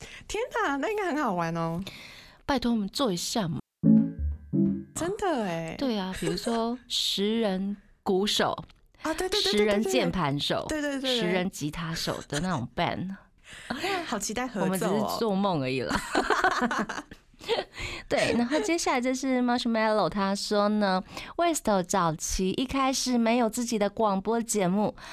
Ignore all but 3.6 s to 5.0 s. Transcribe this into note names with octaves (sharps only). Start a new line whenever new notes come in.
E3 A3 C#4
D2
D3 G3 C#4 E4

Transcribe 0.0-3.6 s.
天哪，那应该很好玩哦！拜托我们做一下嘛。